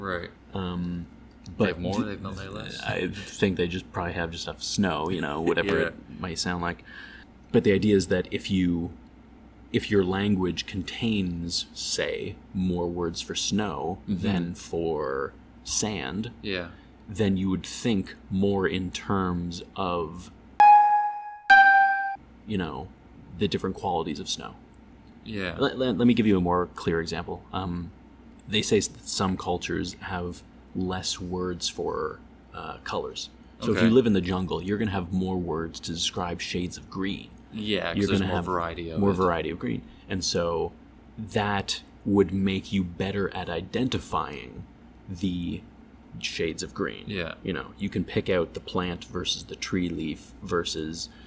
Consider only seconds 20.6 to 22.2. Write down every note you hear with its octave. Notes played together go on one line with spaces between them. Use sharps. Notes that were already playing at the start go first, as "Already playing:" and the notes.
Already playing: G#5 G#6
G5 G6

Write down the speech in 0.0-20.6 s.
Right. Um, They but have more. They have no. They have less. I think they just probably have just enough snow, you know, whatever Yeah. it might sound like. But the idea is that if you if your language contains, say, more words for snow Mm-hmm. than for sand, yeah. then you would think more in terms of,